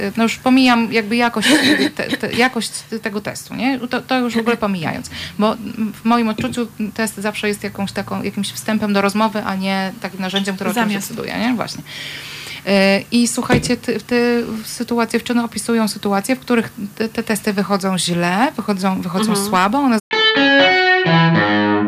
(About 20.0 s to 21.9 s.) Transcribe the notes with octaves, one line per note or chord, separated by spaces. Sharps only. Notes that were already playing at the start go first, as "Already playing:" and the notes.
A4
C#4
F#4
E3
G#2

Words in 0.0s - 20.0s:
No już pomijam jakby jakość, te, te, jakość tego testu, nie? To, to już w ogóle pomijając, bo w moim odczuciu test zawsze jest jakąś taką, jakimś wstępem do rozmowy, a nie takim narzędziem, które o czymś Zamiast. decyduje, nie? Właśnie. Y, I słuchajcie, te, te sytuacje, dziewczyny opisują sytuacje, w których te, te testy wychodzą źle, wychodzą, wychodzą słabo, one